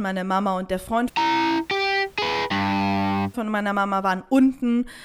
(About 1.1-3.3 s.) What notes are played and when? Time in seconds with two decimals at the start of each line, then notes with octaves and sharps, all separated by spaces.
1.17 E4 A#5
1.71 G4
2.18 G#4 B4
2.51 G2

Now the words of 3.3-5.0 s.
von meiner Mama waren unten.